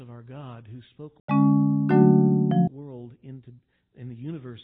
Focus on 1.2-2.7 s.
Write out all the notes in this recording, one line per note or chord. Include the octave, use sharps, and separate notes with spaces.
D3 G#3 C#4
D3 F#3 A3 D4 F#4
F3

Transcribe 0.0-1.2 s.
of our God who spoke